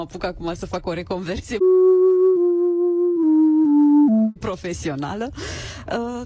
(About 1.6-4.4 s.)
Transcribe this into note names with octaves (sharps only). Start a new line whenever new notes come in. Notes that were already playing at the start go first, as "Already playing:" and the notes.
Already playing: F#4
F4
E4
D#4
D4
A3